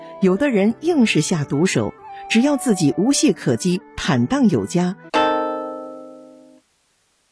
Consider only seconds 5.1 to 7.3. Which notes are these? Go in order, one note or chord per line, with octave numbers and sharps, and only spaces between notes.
D#3 C4 A4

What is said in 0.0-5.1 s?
有的人硬是下毒手，只要自己无懈可击，坦荡有加，